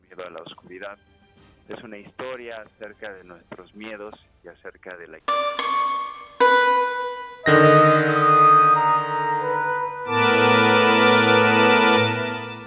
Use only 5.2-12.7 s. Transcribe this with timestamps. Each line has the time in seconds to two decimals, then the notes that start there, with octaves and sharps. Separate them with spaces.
5.28 D5
5.59 C#6
6.40 B4
7.46 D3 D#3 D#5 A#6
8.08 D#6
8.76 A#5
9.42 B4
10.07 A2 B3 A#4 B4 A5 D6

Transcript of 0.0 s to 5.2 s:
miedo a la oscuridad. Es una historia acerca de nuestros miedos y acerca de la